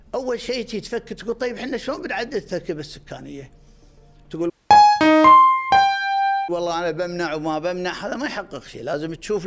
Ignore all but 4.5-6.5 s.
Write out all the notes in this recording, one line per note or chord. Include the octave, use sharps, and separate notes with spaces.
G#5
D#4
C6
G5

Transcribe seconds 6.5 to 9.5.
والله أنا بمنع وما بمنع هذا ما يحقق شيء، لازم تشوف